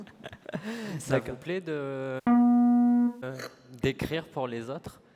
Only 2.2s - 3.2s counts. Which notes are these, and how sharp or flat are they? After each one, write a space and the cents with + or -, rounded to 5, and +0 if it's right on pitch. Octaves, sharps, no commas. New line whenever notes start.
B3 -40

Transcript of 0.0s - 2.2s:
Ça vous plaît